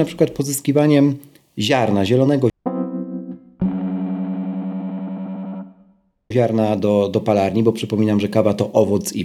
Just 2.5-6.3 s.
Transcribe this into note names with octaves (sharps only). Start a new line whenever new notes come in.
F#3 B3 C4 E4
F#3 G3 C#4